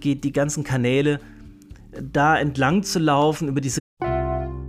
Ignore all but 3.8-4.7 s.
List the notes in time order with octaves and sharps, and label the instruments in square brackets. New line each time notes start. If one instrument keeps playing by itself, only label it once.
[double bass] C2 [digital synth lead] F4 [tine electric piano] E5 F#5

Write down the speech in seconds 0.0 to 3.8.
geht, die ganzen Kanäle, da entlang zu laufen, über diese